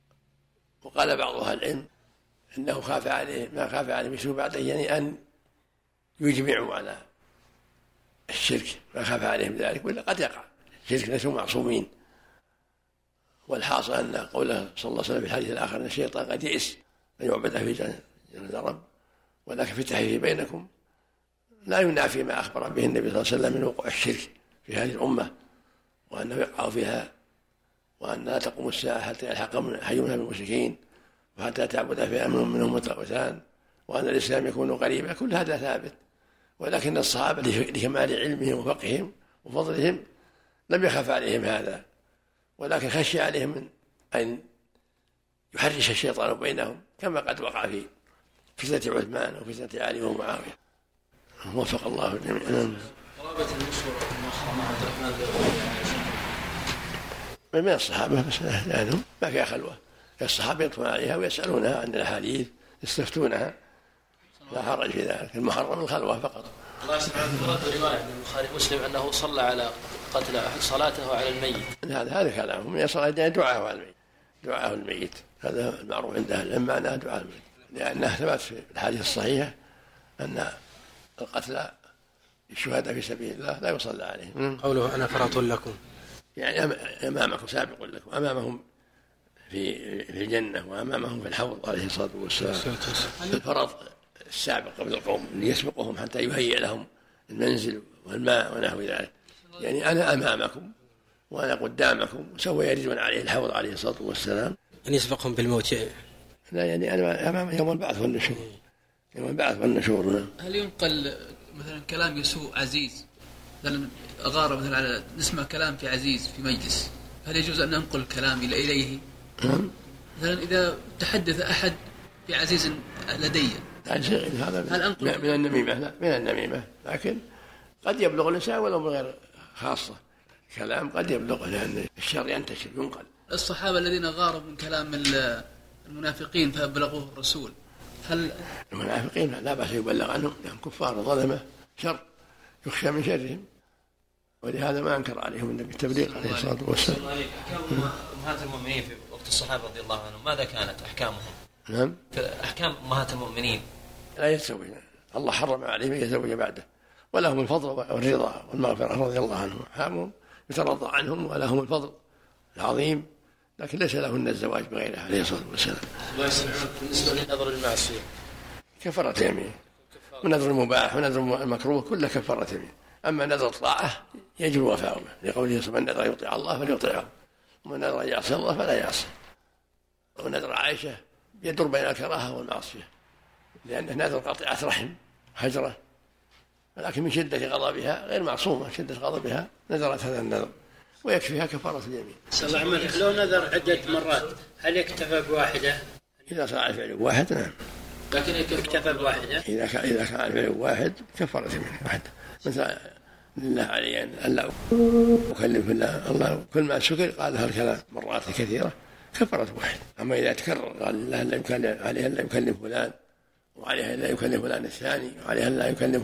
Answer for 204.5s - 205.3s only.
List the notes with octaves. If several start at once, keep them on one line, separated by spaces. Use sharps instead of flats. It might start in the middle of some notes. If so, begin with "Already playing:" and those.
A#3